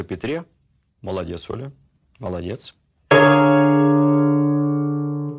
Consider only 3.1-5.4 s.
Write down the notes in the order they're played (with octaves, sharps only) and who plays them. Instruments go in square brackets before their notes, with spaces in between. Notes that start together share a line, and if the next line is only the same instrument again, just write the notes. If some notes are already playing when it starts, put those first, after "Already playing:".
[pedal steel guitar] D3 G#4 A#4 C#5 F5